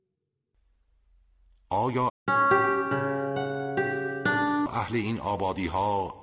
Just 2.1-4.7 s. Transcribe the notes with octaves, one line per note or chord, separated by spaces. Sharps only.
C#4
G4
C#3
F#5
G4
D4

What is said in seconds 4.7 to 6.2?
اهل این آبادی ها